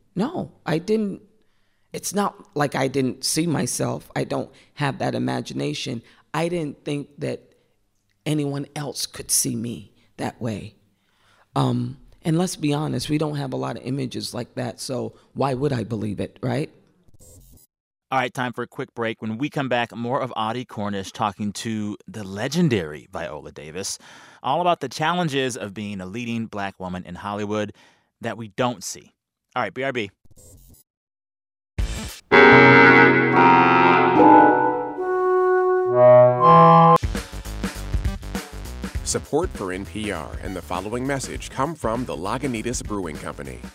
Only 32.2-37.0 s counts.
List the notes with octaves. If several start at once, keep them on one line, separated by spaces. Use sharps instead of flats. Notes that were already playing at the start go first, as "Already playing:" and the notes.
F#2 B3 G4 G#4 A#4 B4
C3 E4
F2 F#4 A#4
D3 D#4 G#4 B4 A5
F#4
B2
E3 C6